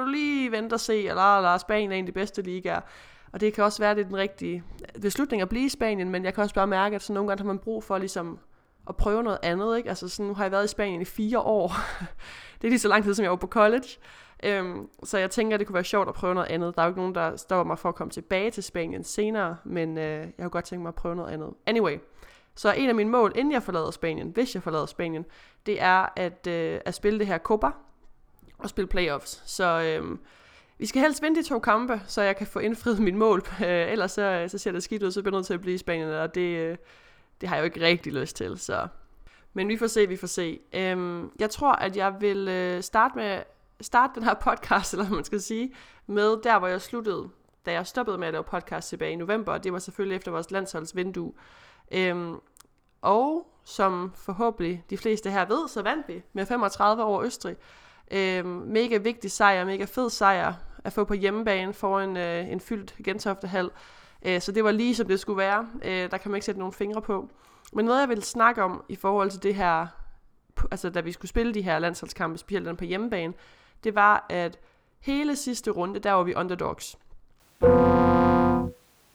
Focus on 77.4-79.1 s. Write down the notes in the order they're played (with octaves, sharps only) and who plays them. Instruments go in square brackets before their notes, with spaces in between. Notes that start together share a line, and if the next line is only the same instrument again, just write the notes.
[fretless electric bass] F#1 F2 [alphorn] F3 [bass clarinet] B3 [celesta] B4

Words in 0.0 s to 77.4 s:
du lige vente og se, eller, eller Spanien er en af de bedste ligaer. Og det kan også være, at det er den rigtige beslutning at blive i Spanien, men jeg kan også bare mærke, at sådan nogle gange har man brug for ligesom at prøve noget andet. Ikke? Altså sådan, nu har jeg været i Spanien i fire år. det er lige så lang tid, som jeg var på college. Øhm, så jeg tænker, at det kunne være sjovt at prøve noget andet. Der er jo ikke nogen, der stopper mig for at komme tilbage til Spanien senere, men øh, jeg har godt tænkt mig at prøve noget andet. Anyway, så en af mine mål, inden jeg forlader Spanien, hvis jeg forlader Spanien, det er at, øh, at spille det her Copa og spille playoffs. Så øh, vi skal helst vinde de to kampe, så jeg kan få indfriet mit mål. Øh, ellers så, øh, så ser det skidt ud, så bliver jeg nødt til at blive i Spanien, og det, øh, det har jeg jo ikke rigtig lyst til. Så. Men vi får se, vi får se. Øhm, jeg tror, at jeg vil øh, starte med starte den her podcast, eller hvad man skal sige, med der, hvor jeg sluttede, da jeg stoppede med at lave podcast tilbage i november. Det var selvfølgelig efter vores landsholdsvindue. Øhm, og som forhåbentlig de fleste her ved, så vandt vi med 35 over Østrig. Øhm, mega vigtig sejr, mega fed sejr at få på hjemmebane foran øh, en fyldt Gentoftehal. Øh, så det var lige som det skulle være. Øh, der kan man ikke sætte nogen fingre på. Men noget jeg vil snakke om i forhold til det her, altså da vi skulle spille de her landsholdskampe, specielt den på hjemmebane, det var, at hele sidste runde, der var vi underdogs.